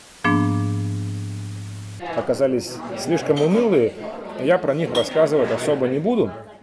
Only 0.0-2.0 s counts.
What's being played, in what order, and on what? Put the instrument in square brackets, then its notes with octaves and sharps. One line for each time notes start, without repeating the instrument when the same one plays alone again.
[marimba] G#2 F3 A#3 B3 D4